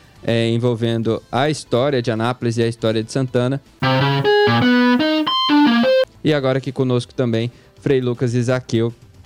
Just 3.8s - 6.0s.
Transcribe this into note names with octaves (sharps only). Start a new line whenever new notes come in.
C3
C#3
G#4
A#2
B3
D#4
C6
D4
A#3
C5